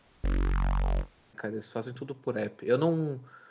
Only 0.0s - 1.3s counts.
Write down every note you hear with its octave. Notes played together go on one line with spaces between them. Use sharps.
F#1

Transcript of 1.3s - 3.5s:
cara? Eles fazem tudo por app. Eu não.